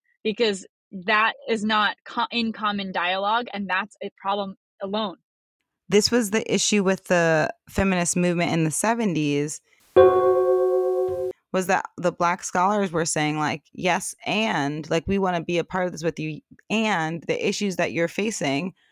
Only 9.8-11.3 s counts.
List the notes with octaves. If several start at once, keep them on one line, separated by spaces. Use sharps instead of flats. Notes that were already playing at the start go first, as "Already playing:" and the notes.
F#4 C5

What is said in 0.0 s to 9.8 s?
because that is not co- in common dialogue and that's a problem alone. This was the issue with the feminist movement in the 70s